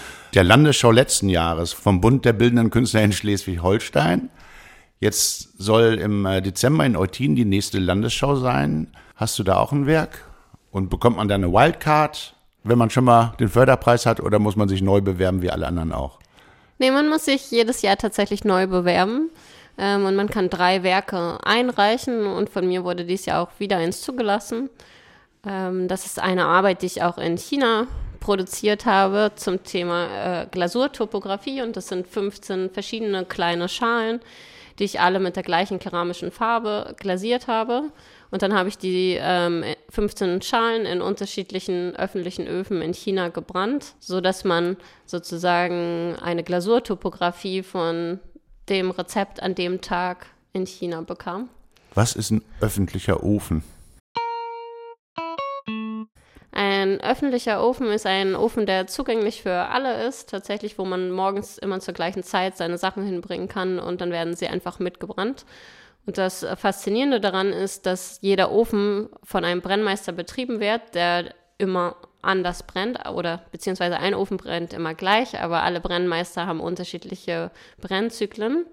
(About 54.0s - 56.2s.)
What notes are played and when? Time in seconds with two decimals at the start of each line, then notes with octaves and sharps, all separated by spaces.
54.17 A#4
55.18 E4
55.38 C#5
55.68 A3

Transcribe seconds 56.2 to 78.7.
Ein öffentlicher Ofen ist ein Ofen, der zugänglich für alle ist, tatsächlich, wo man morgens immer zur gleichen Zeit seine Sachen hinbringen kann und dann werden sie einfach mitgebrannt. Und das Faszinierende daran ist, dass jeder Ofen von einem Brennmeister betrieben wird, der immer anders brennt oder beziehungsweise ein Ofen brennt immer gleich, aber alle Brennmeister haben unterschiedliche Brennzyklen.